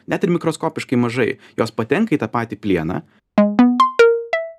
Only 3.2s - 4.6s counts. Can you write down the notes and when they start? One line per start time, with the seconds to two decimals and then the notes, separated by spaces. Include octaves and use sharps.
3.38 G#3
3.59 B3
3.80 C6
3.99 A#4
4.33 E5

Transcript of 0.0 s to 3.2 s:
net ir mikroskopiškai mažai, jos patenka į tą patį plieną